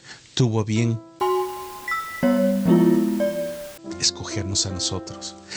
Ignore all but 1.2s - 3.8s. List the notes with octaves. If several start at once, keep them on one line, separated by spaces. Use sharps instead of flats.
F#4 G#5 C6
E6 B6
G3 B3 C#5
F3 G#3 B3 E4 F4
D5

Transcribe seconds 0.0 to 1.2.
tuvo bien